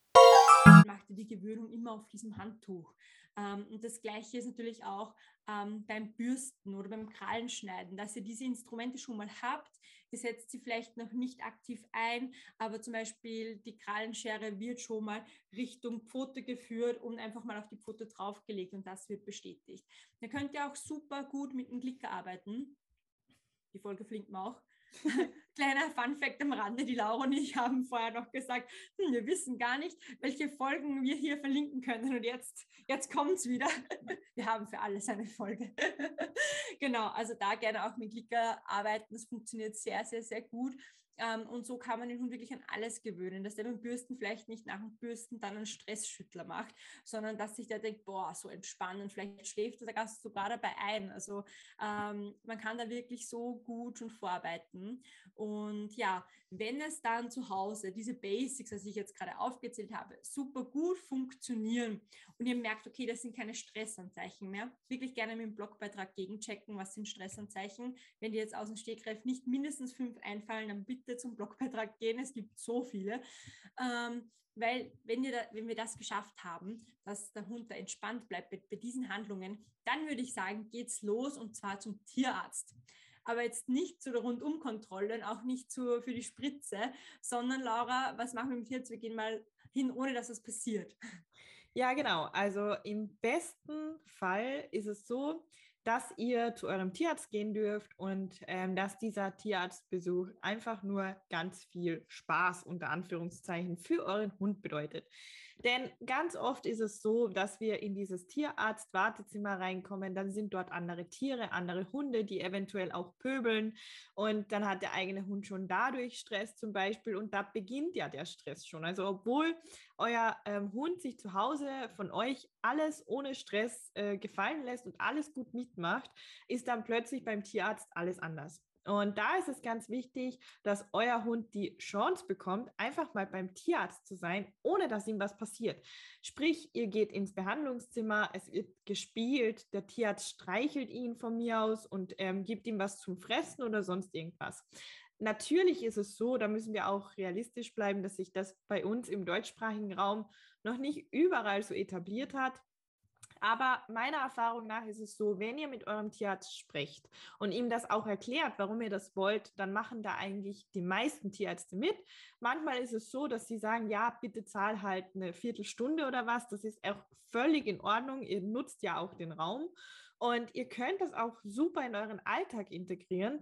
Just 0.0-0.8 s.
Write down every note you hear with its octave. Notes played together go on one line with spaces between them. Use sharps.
A#4 C5 F5 B5 C#6
G5 G#5
D6 E6
E3 G#3 F6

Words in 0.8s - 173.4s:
macht ihr die Gewöhnung immer auf diesem Handtuch. Ähm, und das Gleiche ist natürlich auch ähm, beim Bürsten oder beim Krallenschneiden, dass ihr diese Instrumente schon mal habt. Ihr setzt sie vielleicht noch nicht aktiv ein, aber zum Beispiel die Krallenschere wird schon mal Richtung Pfote geführt und einfach mal auf die Pfote draufgelegt und das wird bestätigt. Ihr könnt ja auch super gut mit dem Klicker arbeiten. Die Folge flinkt mir auch. Kleiner Fun-Fact am Rande: Die Laura und ich haben vorher noch gesagt, hm, wir wissen gar nicht, welche Folgen wir hier verlinken können. Und jetzt, jetzt kommt es wieder. Wir haben für alles eine Folge. genau, also da gerne auch mit Klicker arbeiten. Das funktioniert sehr, sehr, sehr gut. Ähm, und so kann man den Hund wirklich an alles gewöhnen, dass der beim Bürsten vielleicht nicht nach dem Bürsten dann einen Stressschüttler macht, sondern dass sich der denkt, boah, so entspannen, vielleicht schläft der Gast sogar dabei ein. Also ähm, man kann da wirklich so gut schon vorarbeiten. Ja, wenn es dann zu Hause diese Basics, was ich jetzt gerade aufgezählt habe, super gut funktionieren und ihr merkt, okay, das sind keine Stressanzeichen mehr, wirklich gerne mit dem Blogbeitrag gegenchecken, was sind Stressanzeichen. Wenn dir jetzt aus dem Stegreif nicht mindestens fünf einfallen, dann bitte zum Blogbeitrag gehen. Es gibt so viele. Ähm, weil wenn wir, da, wenn wir das geschafft haben, dass der Hund da entspannt bleibt bei, bei diesen Handlungen, dann würde ich sagen, geht's los und zwar zum Tierarzt. Aber jetzt nicht zu der Rundumkontrolle und auch nicht zu, für die Spritze, sondern Laura, was machen wir mit Tierarzt? Wir gehen mal hin, ohne dass es passiert. Ja, genau. Also im besten Fall ist es so, dass ihr zu eurem Tierarzt gehen dürft und ähm, dass dieser Tierarztbesuch einfach nur ganz viel Spaß unter Anführungszeichen für euren Hund bedeutet. Denn ganz oft ist es so, dass wir in dieses Tierarzt-Wartezimmer reinkommen, dann sind dort andere Tiere, andere Hunde, die eventuell auch pöbeln und dann hat der eigene Hund schon dadurch Stress zum Beispiel und da beginnt ja der Stress schon. Also obwohl euer ähm, Hund sich zu Hause von euch alles ohne Stress äh, gefallen lässt und alles gut mitmacht, ist dann plötzlich beim Tierarzt alles anders. Und da ist es ganz wichtig, dass euer Hund die Chance bekommt, einfach mal beim Tierarzt zu sein, ohne dass ihm was passiert. Sprich, ihr geht ins Behandlungszimmer, es wird gespielt, der Tierarzt streichelt ihn von mir aus und ähm, gibt ihm was zum Fressen oder sonst irgendwas. Natürlich ist es so, da müssen wir auch realistisch bleiben, dass sich das bei uns im deutschsprachigen Raum noch nicht überall so etabliert hat. Aber meiner Erfahrung nach ist es so, wenn ihr mit eurem Tierarzt sprecht und ihm das auch erklärt, warum ihr das wollt, dann machen da eigentlich die meisten Tierärzte mit. Manchmal ist es so, dass sie sagen, ja, bitte zahl halt eine Viertelstunde oder was. Das ist auch völlig in Ordnung. Ihr nutzt ja auch den Raum. Und ihr könnt das auch super in euren Alltag integrieren.